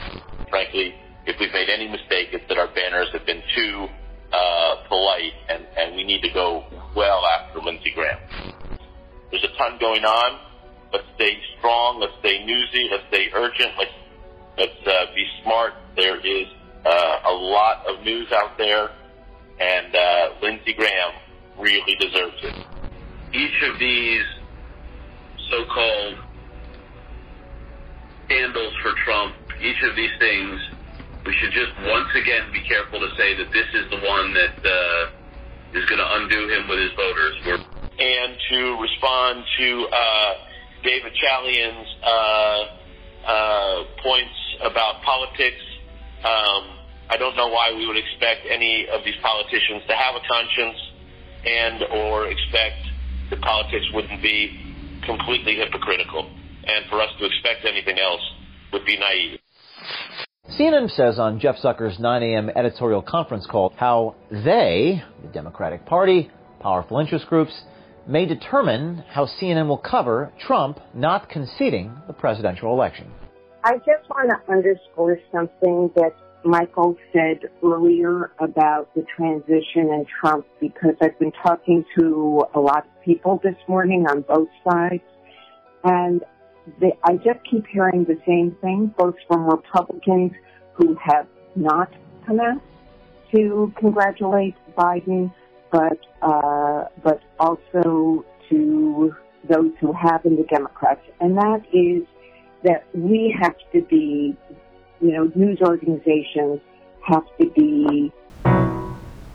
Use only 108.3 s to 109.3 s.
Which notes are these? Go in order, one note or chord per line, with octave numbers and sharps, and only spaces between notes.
C2 B2 F#3 B3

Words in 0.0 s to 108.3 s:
Frankly, if we've made any mistake, it's that our banners have been too uh, polite, and, and we need to go well after Lindsey Graham. There's a ton going on. Let's stay strong. Let's stay newsy. Let's stay urgent. Let's let's uh, be smart. There is uh, a lot of news out there, and uh, Lindsey Graham really deserves it. Each of these so-called scandals for Trump, each of these things, we should just once again be careful to say that this is the one that uh, is going to undo him with his voters. We're and to respond to uh, David Chalian's uh, uh, points about politics, um, I don't know why we would expect any of these politicians to have a conscience and or expect that politics wouldn't be completely hypocritical. And for us to expect anything else would be naive. CNN says on Jeff Zucker's 9 a.m. editorial conference call how they, the Democratic Party, powerful interest groups, may determine how CNN will cover Trump not conceding the presidential election. I just want to underscore something that Michael said earlier about the transition and Trump because I've been talking to a lot of people this morning on both sides and they, I just keep hearing the same thing, both from Republicans who have not come out to congratulate Biden, but uh, but also to those who have in the Democrats, and that is that we have to be, you know, news organizations have to be